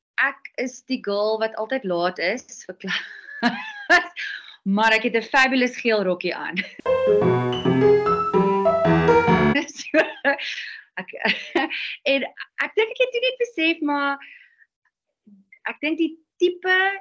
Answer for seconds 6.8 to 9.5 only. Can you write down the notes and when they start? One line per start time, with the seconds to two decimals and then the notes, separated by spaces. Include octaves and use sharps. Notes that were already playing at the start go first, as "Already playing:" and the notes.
6.86 C5
7.07 G#3
7.21 B2
7.53 F#7
7.65 C3
7.81 G#4
8.06 E6
8.34 G3
8.65 E5
8.85 E2
9.08 A#4
9.27 D2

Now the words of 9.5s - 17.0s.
so ek en ek dink ek het dit net besef maar ek dink die tipe